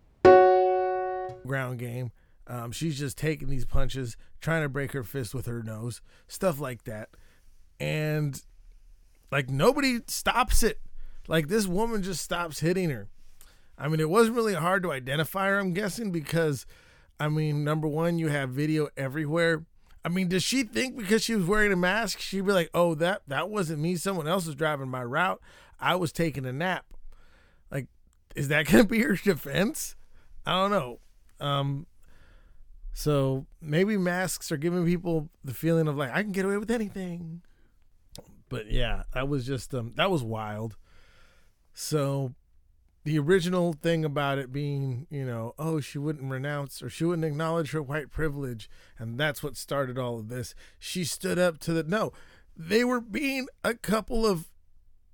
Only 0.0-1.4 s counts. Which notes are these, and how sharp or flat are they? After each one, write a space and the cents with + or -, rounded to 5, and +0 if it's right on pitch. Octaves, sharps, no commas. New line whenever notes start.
F#4 +0 C#5 +0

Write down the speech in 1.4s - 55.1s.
ground game. Um, she's just taking these punches, trying to break her fist with her nose, stuff like that, and like nobody stops it. Like this woman just stops hitting her. I mean, it wasn't really hard to identify her, I'm guessing, because I mean, number one, you have video everywhere. I mean, does she think because she was wearing a mask, she'd be like, "Oh, that that wasn't me. Someone else was driving my route. I was taking a nap." Like, is that to be her defense? I don't know. Um, so maybe masks are giving people the feeling of like I can get away with anything. But yeah, that was just um, that was wild. So the original thing about it being, you know, oh, she wouldn't renounce or she wouldn't acknowledge her white privilege, and that's what started all of this. She stood up to the no. They were being a couple of